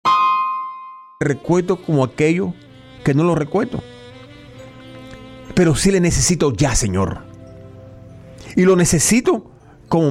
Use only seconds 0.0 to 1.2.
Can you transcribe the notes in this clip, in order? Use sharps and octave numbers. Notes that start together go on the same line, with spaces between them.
C6 D#6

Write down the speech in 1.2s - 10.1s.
recuerdo como aquello que no lo recuerdo. Pero sí le necesito ya, Señor. Y lo necesito como